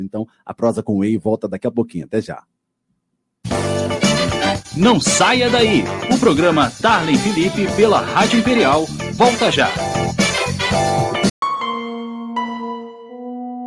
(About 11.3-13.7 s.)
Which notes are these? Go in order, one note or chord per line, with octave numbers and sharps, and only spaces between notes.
C#6
A#3 C6
B5
B3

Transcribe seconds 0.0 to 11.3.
Então, a prosa com o Ei volta daqui a pouquinho. Até já. Não saia daí. O programa Tarlen Felipe pela Rádio Imperial volta já.